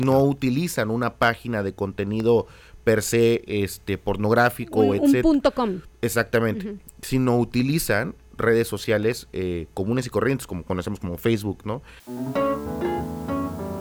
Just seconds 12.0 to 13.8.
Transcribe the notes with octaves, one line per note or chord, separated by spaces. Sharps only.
B2
C3
C#3
D2 D3 C#4
E2 E3
F4 G#4
E2 E3
F#2 F#3 C#4
G3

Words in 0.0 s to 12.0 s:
No utilizan una página de contenido per se este pornográfico, un, etc. punto com. Exactamente. Sino utilizan redes sociales eh, comunes y corrientes, como conocemos como Facebook, ¿no?